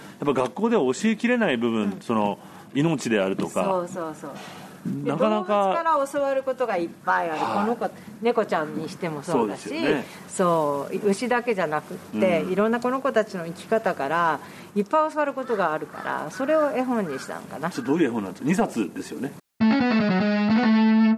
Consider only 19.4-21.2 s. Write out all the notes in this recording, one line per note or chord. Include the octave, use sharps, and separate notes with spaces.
A3
C#4
B3
A3
G#3
F#3
G#3
A3
B3
A3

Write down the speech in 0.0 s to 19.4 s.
やっぱ学校では教えきれない部分、その命であるとそかうそうそう。でなかな動物かから教わることがいっぱいある、はい。この子猫ちゃんにしてもそうだし。そうね。牛だけじゃなくって、うん。いろんなこの子たちの生き方からいっぱい教わることがあるからそれを絵本にしたのかな。それどういう絵本なんですか？2冊ですよね。